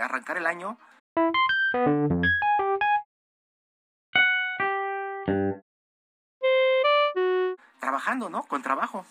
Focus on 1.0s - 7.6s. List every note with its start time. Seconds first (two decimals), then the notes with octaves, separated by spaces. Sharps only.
1.17 E4
1.34 C6
1.49 G6
1.74 B3
1.86 D3
2.10 F2
2.23 G#6
2.42 G#5
2.59 G4
2.81 G#5
4.16 F#5
4.60 G4
5.28 G2
6.43 C5
6.84 D5
7.16 F#4